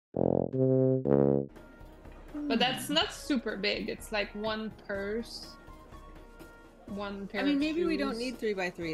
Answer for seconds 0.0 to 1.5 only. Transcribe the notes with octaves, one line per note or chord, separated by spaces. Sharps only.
F1
C3
C#2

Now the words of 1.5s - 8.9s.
But that's not super big. It's like one purse, one pair. I mean, of maybe we don't need three by three.